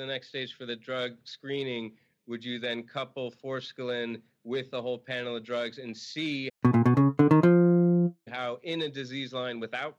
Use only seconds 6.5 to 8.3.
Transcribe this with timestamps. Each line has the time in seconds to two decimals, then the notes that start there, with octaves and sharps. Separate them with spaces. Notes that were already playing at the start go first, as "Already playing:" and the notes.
6.65 B2
6.74 A#2
6.86 B2
6.97 C#3
7.19 D3
7.31 D#3
7.43 F3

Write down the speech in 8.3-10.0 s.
how in a disease line without